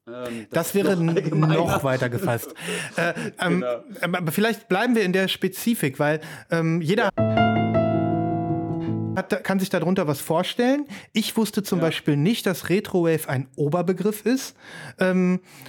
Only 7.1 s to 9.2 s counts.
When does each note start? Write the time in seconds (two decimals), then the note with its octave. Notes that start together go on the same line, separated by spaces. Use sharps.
7.18 A2 E5
7.37 A2 F5
7.56 E3 F5
7.74 E3 E5
7.94 E3
8.12 E3
8.31 E3
8.50 E3
8.69 E3
8.87 A2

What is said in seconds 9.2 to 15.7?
hat, kann sich darunter was vorstellen. Ich wusste zum ja. Beispiel nicht, dass Retrowave ein Oberbegriff ist. Ähm,